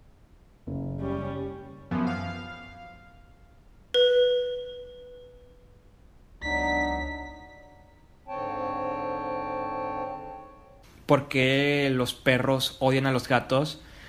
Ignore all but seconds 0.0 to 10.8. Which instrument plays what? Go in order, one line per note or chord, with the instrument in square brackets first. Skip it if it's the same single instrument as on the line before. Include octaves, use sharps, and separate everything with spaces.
[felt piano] F#1
[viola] G3 C#4
[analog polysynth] F#2 E3 F3 B3
F5
[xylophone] B4
[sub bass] C#2 [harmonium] F#3 B3 D#4 [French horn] D4 [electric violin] B6
[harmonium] G#2 D3 C4 C#5 G5 A5